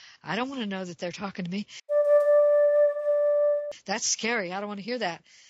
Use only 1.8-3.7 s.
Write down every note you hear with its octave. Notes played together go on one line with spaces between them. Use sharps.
D5
D5
D5
D5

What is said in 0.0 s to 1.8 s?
I don't want to know that they're talking to me.